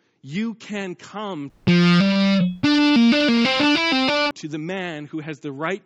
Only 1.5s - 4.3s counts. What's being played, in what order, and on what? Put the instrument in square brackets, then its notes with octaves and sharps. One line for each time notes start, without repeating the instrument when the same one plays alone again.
[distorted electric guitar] F3
G3
D4
A#3
D4
A#3
C4
D4
E4
C4
D4